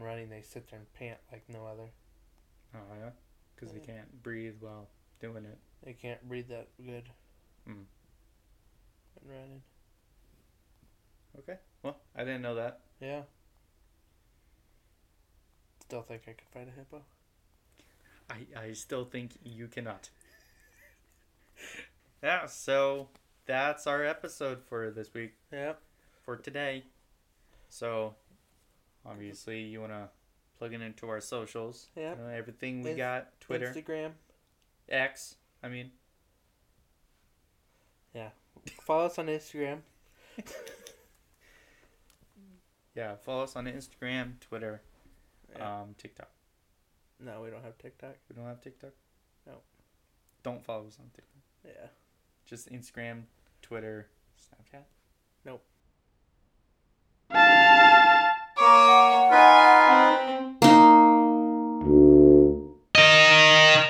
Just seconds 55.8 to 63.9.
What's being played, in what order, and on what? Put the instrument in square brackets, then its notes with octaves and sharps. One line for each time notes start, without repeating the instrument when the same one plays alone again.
[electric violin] F5 A5
[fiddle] A#3 C#5 [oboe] D6
[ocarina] F#5
[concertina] D#4 B4 [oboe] F4 [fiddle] G#5
[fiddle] C4
[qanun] A#3 D#4
[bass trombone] D2
[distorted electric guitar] A#4 D#5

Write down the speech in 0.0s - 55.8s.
running, they sit there and pant like no other. Oh, yeah? Because Yeah. they can't breathe while doing it. They can't breathe that good. Mm. when running. Okay. Well, I didn't know that. Yeah. Still think I could fight a hippo. I, I still think you cannot. yeah, so that's our episode for this week, Yep. for today. So, obviously, you want to plug it into our socials. Yep. You know, everything we Inst- got Twitter, Instagram. X, I mean. Yeah. Follow us on Instagram. Yeah, follow us on Instagram, Twitter, Yeah. um, TikTok. no, we don't have TikTok. We don't have TikTok? No. Don't follow us on TikTok. Yeah. Just Instagram, Twitter, Snapchat. Nope.